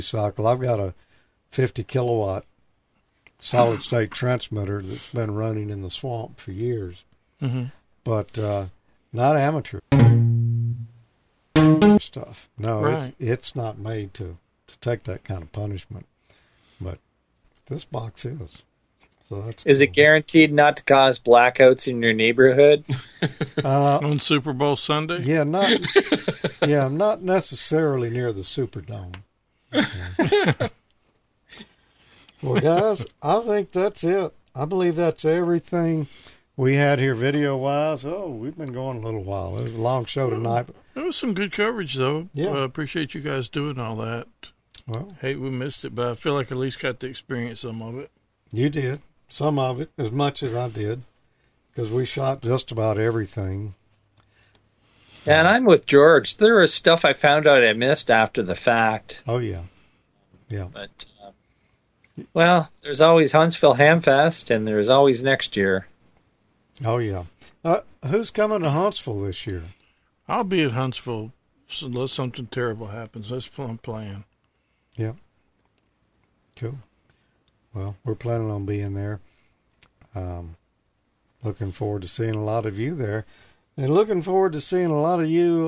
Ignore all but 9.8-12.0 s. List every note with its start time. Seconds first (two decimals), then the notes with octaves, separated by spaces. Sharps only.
9.92 C#3
9.99 A#2
11.56 D#3
11.82 G#3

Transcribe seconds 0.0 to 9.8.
cycle i've got a 50 kilowatt solid state transmitter that's been running in the swamp for years Mhm. but uh, not amateur